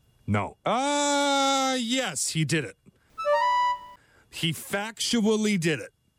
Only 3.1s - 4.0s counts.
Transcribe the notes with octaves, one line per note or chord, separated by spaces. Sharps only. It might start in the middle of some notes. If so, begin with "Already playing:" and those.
E6
D5
A#5
B5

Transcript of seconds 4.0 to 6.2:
He factually did it.